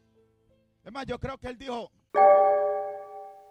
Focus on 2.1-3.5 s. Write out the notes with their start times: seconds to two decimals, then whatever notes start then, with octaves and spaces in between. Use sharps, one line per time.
2.15 G#4 D5 G5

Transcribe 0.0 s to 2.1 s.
Es más, yo creo que él dijo,